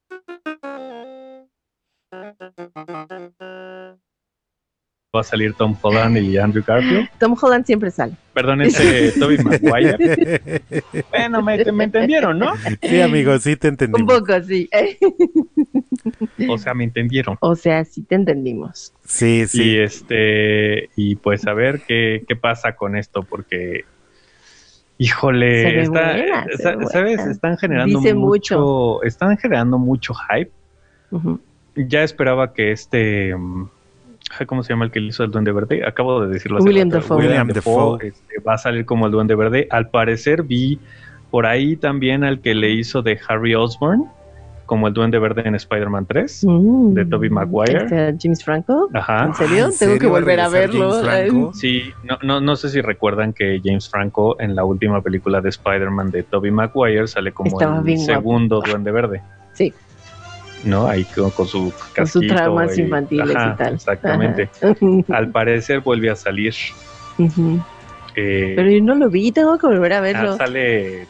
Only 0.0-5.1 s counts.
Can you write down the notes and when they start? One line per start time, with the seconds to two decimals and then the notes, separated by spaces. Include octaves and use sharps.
0.11 F#4
0.29 F4
0.46 D#4
0.64 C#4
0.78 C4
0.91 A#3
1.04 C4
2.12 F#3
2.23 G#3
2.41 F#3
2.58 F3
2.76 D#3
2.88 F3
2.94 D#3
3.10 F#3
3.18 F3
3.41 F#3